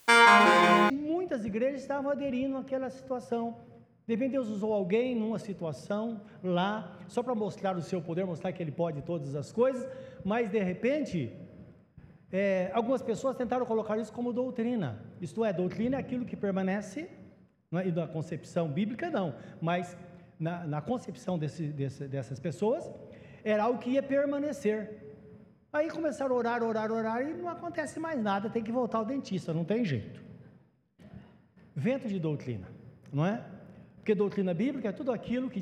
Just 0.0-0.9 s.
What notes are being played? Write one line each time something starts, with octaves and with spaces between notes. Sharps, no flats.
A#3
G#3
G#3
F3
G#3